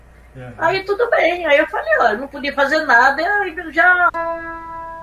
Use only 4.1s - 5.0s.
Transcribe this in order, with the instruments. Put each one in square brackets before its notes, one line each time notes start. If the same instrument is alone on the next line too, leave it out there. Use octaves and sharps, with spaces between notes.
[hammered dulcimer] E4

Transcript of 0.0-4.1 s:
Uhum. Aí tudo bem. Aí eu falei, olha, não podia fazer nada. Aí já